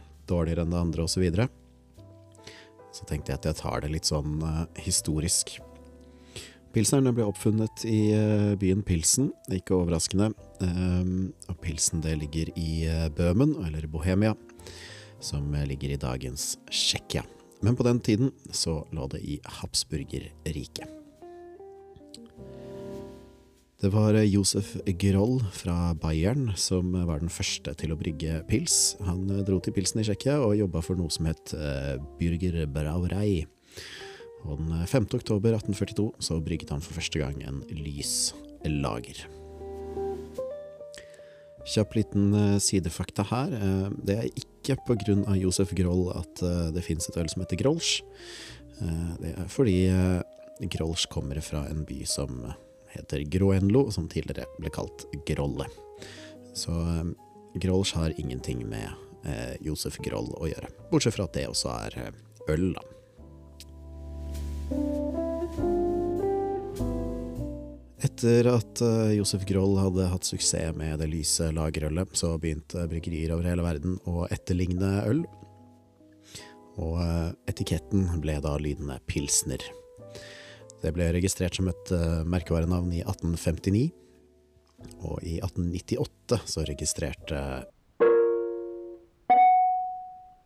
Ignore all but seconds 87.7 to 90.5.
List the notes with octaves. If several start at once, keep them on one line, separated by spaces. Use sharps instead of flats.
F4 A#4 C#5
F#5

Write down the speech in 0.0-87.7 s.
dårligere enn det andre, osv. Så, videre. så tenkte jeg at jeg tar det litt sånn historisk. Pilsneren ble oppfunnet i byen Pilsen, ikke overraskende. Um, og Pilsen det ligger i Bøhmen, eller Bohemia som ligger i dagens Tsjekkia. Men på den tiden så lå det i Habsburgerriket. Det var Josef Groll fra Bayern som var den første til å brygge pils. Han dro til pilsen i Tsjekkia og jobba for noe som het eh, Bürger Brauerei. Og den 5. oktober 1842 så brygget han for første gang en lys lager. Kjapp liten eh, sidefakta her. Eh, det er ikke av Josef Groll at eh, det fins et øl som heter Grolsch. Det er fordi Grolsch kommer fra en by som heter Groenlo, som tidligere ble kalt Grolle. Så Grolsch har ingenting med Josef Groll å gjøre. Bortsett fra at det også er øl, da. Etter at eh, Josef Groll hadde hatt suksess med det lyse lagerølet, så begynte bryggerier over hele verden å etterligne øl. Og eh, etiketten ble da lydende Pilsner. Det ble registrert som et eh, merkevarenavn i 1859, og i 1898 så registrerte